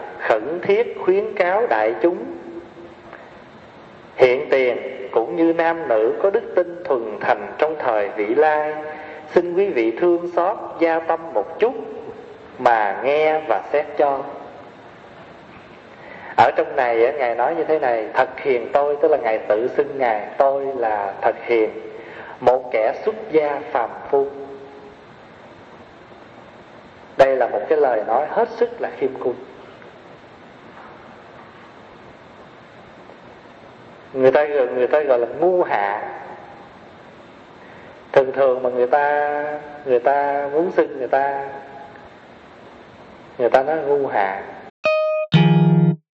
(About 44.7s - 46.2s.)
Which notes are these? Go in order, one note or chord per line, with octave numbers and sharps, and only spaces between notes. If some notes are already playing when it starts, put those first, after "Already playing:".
D#5
D#3 F3 G#4